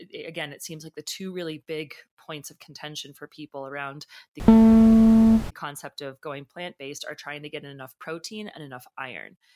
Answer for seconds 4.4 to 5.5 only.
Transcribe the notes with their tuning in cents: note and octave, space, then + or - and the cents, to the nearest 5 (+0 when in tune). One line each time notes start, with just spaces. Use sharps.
A3 +25